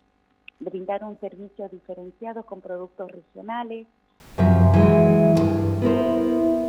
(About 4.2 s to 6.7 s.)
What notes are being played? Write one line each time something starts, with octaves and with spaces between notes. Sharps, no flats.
F#2 C3 F3 E5
E3 F#3 G#3
D2 G2
B3 E4 A#4 C5